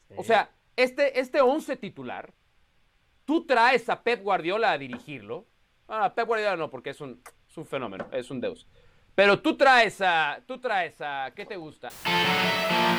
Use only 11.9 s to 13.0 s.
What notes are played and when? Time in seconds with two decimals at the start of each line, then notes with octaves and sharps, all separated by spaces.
12.07 F3 A4
12.25 D3 F#3
12.45 E5
12.71 F3 A#3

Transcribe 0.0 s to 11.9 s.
O sea, este, este 11 titular, tú traes a Pep Guardiola a dirigirlo. Ah, Pep Guardiola no, porque es un, es un fenómeno, es un deus. Pero tú traes a, tú traes a, ¿qué te gusta?